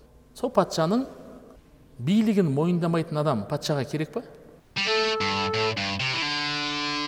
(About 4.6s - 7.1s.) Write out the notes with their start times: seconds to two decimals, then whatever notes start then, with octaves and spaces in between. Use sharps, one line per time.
4.77 G3
4.87 A3 A4
5.21 G2
5.54 A2
5.77 G2
6.00 C3
6.14 E3
6.22 D3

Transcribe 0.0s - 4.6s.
Сол патшаның билігін мойындамайтын адам патшаға керек па?